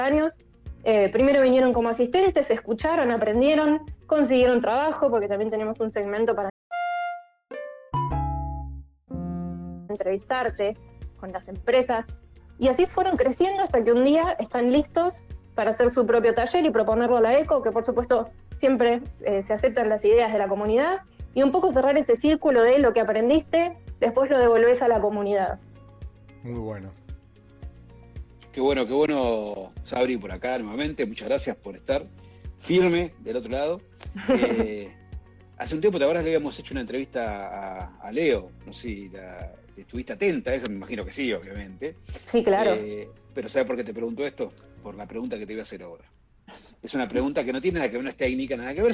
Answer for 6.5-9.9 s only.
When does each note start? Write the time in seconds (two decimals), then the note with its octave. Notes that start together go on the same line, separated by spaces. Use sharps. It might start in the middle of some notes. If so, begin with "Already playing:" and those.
6.72 F5
7.51 C5 D5
7.94 C#3 F4 B5
8.10 C#2 C#3 D#4 E5 G#5
9.11 D#2 F3 C4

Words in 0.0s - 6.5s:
años. Eh, primero vinieron como asistentes, escucharon, aprendieron, consiguieron trabajo, porque también tenemos un segmento para